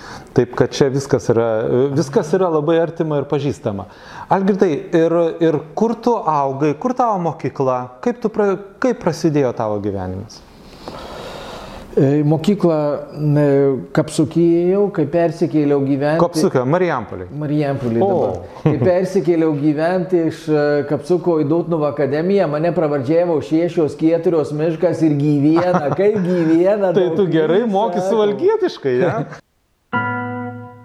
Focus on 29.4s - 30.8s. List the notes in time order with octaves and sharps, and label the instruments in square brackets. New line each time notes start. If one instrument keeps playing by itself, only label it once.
[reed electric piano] A2 B5 F6 [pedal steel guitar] B3